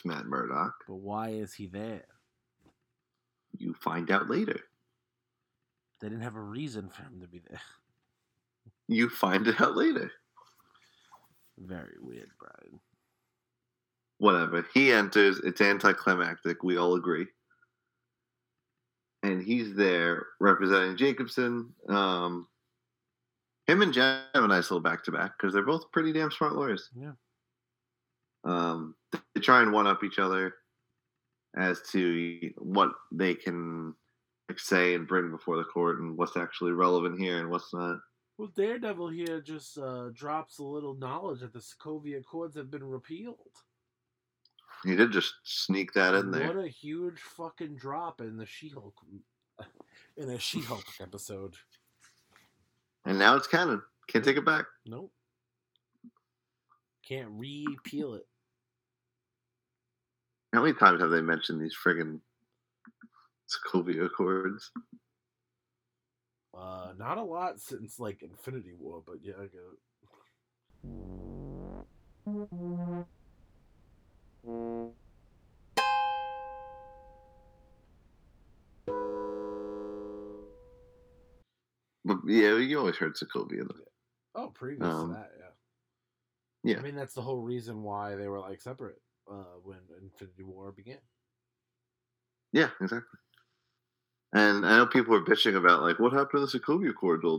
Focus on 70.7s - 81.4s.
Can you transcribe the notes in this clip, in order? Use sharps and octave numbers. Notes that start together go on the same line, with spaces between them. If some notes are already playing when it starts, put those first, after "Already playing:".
F#1
G#3
F3
A#2
C5 G#5
G#2 B4